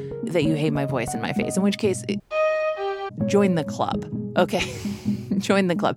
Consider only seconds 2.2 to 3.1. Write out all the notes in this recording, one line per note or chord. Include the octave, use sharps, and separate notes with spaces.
D#5
G4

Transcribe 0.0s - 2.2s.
that you hate my voice and my face, in which case,